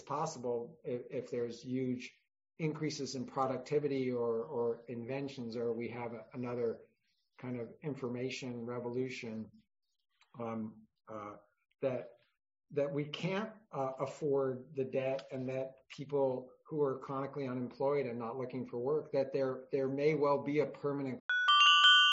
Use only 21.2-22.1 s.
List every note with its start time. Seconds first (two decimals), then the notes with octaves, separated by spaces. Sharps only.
21.29 F#6
21.48 D6 G7
21.60 F7
21.66 F#6 F#7
21.84 F#6 G7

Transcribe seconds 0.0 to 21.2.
possible if, there's huge increases in productivity or, or inventions or we have another kind of information revolution, um, uh, that that we can't uh, afford the debt and that people who are chronically unemployed and not looking for work that there there may well be a permanent